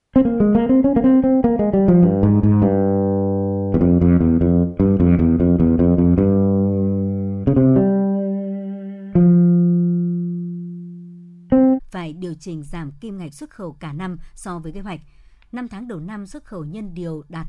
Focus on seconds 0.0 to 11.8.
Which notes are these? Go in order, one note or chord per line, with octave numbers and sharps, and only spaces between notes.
C4
A#3
G#3
A#3
C4
C#4
A#3
C4
C4
A#3
G#3
G3
F3
G2
G#2
G#2
G2
E2
F2
F2
E2
F2
G2
F2
E2
F2
E2
F2
F2
G2
C#3
C3
G3
F3
C4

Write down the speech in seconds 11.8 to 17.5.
phải điều chỉnh giảm kim ngạch xuất khẩu cả năm so với kế hoạch. 5 tháng đầu năm xuất khẩu nhân điều đạt